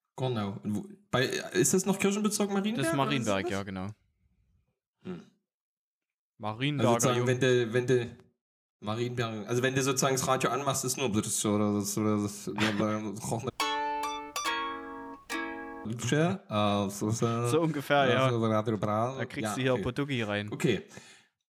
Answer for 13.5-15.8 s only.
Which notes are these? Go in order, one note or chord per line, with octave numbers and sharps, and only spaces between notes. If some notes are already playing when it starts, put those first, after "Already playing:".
D4 A4 C#6
D6
D6
A#3 C#4 E4 C#6
A#3 C#4 E4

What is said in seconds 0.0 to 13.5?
Gornau. Wo, bei, ist das noch Kirchenbezirk Marienberg? Das ist Marienberg, was? ja, genau. Hm. Marienberger Also wenn du, wenn du Marienberg, also wenn du sozusagen das Radio anmachst, ist nur das oder das oder das